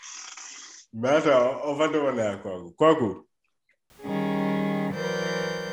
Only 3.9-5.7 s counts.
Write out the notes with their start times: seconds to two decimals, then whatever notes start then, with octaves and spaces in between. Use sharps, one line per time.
4.02 D#3 G3 C#4 G#4
4.93 E3 F#3 A#4 C5 D5 G6